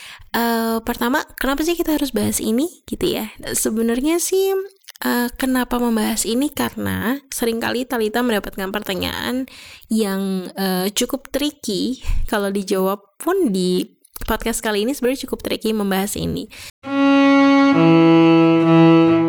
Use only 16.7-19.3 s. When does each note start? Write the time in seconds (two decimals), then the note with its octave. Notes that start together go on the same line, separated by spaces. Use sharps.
16.88 C#4
17.76 E3
18.65 E3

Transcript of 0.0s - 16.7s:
Uh, pertama, kenapa sih kita harus bahas ini gitu ya? Sebenarnya sih uh, kenapa membahas ini? Karena sering kali Talita mendapatkan pertanyaan yang uh, cukup tricky. Kalau dijawab pun di podcast kali ini sebenarnya cukup tricky membahas ini.